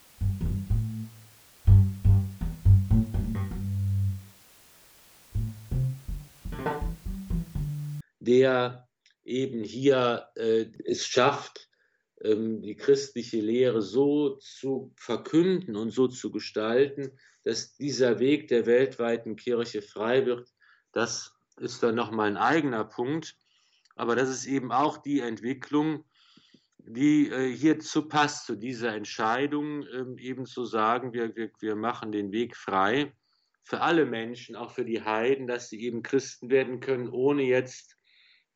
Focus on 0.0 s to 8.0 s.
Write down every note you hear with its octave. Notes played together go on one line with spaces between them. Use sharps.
G2
E2
G2
A2
G2
G2
E2
G2
A2
G2
A2
G2
G2
A2
C3
D3
E3
D3
C3
D3
E3
G3
E3
D3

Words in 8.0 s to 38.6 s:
der eben hier äh, es schafft, die christliche Lehre so zu verkünden und so zu gestalten, dass dieser Weg der weltweiten Kirche frei wird. Das ist dann nochmal ein eigener Punkt. Aber das ist eben auch die Entwicklung, die äh, hierzu passt, zu dieser Entscheidung, ähm, eben zu sagen, wir, wir, wir machen den Weg frei für alle Menschen, auch für die Heiden, dass sie eben Christen werden können, ohne jetzt